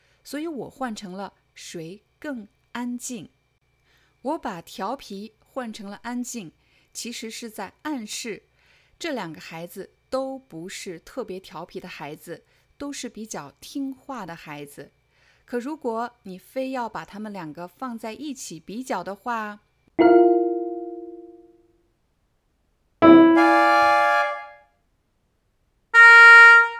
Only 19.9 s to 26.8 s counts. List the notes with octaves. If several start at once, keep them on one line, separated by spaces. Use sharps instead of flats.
E4 F4 A#4 F5
E4
D5 F5 G#5
A#4